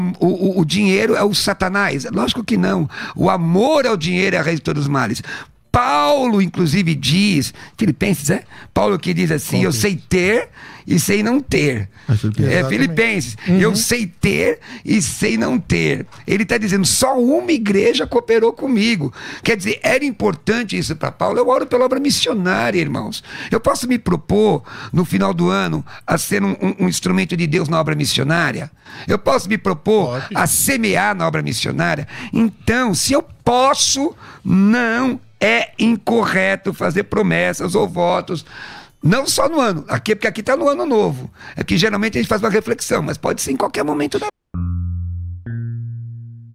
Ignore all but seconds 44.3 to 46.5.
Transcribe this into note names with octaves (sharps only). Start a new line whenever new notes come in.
F2
A#2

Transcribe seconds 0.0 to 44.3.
o- o dinheiro é o satanás? Lógico que não. O amor ao dinheiro é a raiz de todos os males. Paulo, inclusive, diz, Filipenses, é? Paulo que diz assim: Eu sei ter e sei não ter. É Filipenses. É. Filipenses. Eu sei ter e sei não ter. Ele está dizendo: só uma igreja cooperou comigo. Quer dizer, era importante isso para Paulo. Eu oro pela obra missionária, irmãos. Eu posso me propor, no final do ano, a ser um, um- um instrumento de Deus na obra missionária? Eu posso me propor Pode. a semear na obra missionária? Então, se eu posso, não é incorreto fazer promessas ou votos. Não só no ano, aqui porque aqui está no ano novo. É que geralmente a gente faz uma reflexão, mas pode ser em qualquer momento da